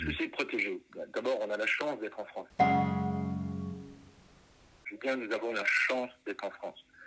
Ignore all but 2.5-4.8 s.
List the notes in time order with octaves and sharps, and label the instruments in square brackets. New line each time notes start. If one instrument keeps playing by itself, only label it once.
[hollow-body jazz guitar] F#2 C#3 G#3 [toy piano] F#5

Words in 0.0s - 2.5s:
Ce que c'est protéger D'abord, on a la chance d'être en France.